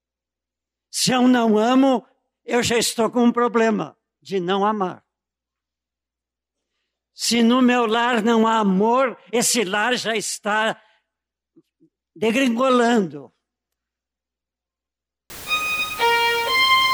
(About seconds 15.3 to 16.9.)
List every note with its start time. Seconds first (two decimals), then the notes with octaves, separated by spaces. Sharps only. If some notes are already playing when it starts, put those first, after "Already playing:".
15.49 D#6
15.99 A#4
16.50 C6